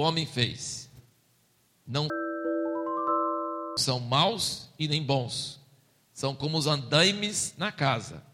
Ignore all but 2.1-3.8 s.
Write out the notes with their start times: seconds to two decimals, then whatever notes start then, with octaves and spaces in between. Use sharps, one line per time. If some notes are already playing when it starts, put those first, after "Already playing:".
Already playing: E4 B4 D5 E6 G6
2.44 E4 B4 D5
2.65 A5
2.75 B5
2.86 C6
2.97 D6
3.07 E4 B4 D5 C6 E6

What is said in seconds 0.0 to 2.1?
homem fez, não